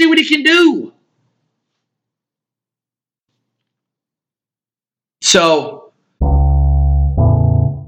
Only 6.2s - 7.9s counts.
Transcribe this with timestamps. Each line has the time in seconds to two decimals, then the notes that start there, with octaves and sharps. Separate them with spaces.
6.21 C#2
7.17 E2 A2 C#3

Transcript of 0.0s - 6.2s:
see what he can do. So